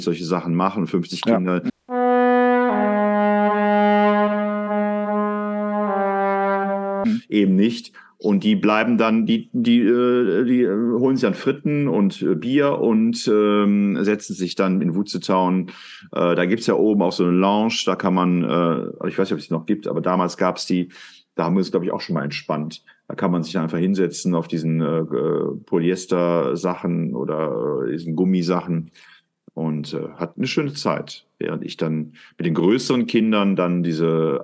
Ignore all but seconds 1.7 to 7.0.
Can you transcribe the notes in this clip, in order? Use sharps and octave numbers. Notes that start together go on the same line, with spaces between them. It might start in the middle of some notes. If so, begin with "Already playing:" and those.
B3
G#3
G#3
G#3
G#3
G#3
G3
G3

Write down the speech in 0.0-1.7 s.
solche Sachen machen, 50 Kinder ja.